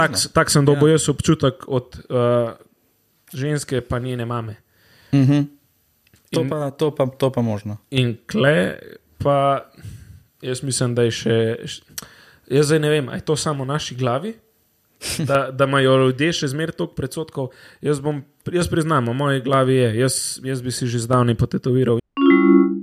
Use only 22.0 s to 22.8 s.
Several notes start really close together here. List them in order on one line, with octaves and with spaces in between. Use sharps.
C#4 F4 E4 G3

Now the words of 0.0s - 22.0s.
Tak, tak sem dobil Ja. ja. jaz občutek od uh, ženske, pa njene mame. Mhm. To, In- pa, to, pa, to pa možno. In kle, pa jaz mislim, da je še. Jaz zdaj ne vem, ali je to samo v naši glavi, da, da imajo ljudje še zmeraj toliko predsotkov. Jaz, bom, jaz priznam, v moji glavi je, jaz, jaz bi si že zdavnaj potetoviral